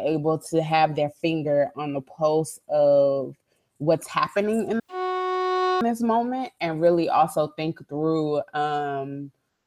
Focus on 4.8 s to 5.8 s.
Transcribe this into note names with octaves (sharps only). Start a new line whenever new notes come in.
F#4